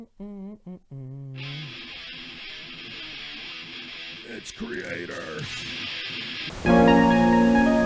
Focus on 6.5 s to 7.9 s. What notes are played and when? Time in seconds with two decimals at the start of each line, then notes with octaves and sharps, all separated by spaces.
6.65 A#1 A#2 F3 A#3 C#4 G#5
6.88 A#5
7.11 G#5
7.33 A#5
7.55 G#5
7.66 D#5